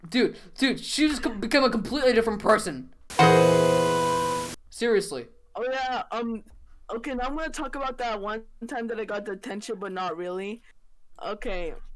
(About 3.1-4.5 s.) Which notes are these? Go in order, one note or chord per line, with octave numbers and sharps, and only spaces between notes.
E2 A#2 E3 G#4 B4 C5 D#5 F#5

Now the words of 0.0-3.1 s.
Dude, dude, she just became a completely different person.